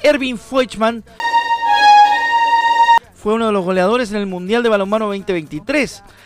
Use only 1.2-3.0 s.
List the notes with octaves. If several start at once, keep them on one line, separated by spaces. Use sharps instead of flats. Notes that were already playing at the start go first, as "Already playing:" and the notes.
Already playing: A#5
G#5
A#5